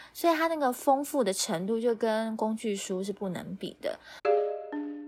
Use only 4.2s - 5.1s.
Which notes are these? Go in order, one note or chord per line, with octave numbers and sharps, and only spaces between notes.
G4 G#4 D5 F5
D#5
D4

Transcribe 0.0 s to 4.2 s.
所以他那个丰富的程度就跟工具书是不能比的，